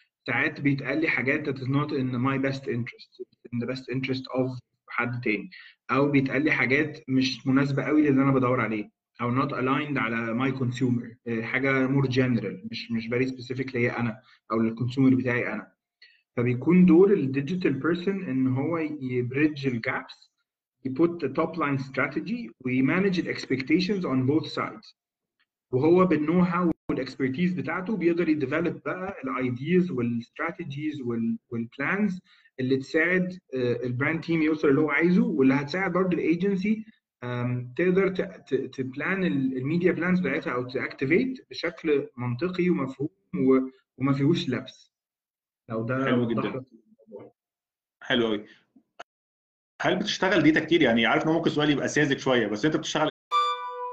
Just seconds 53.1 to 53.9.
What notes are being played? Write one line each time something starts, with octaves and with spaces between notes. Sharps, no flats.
B4 D6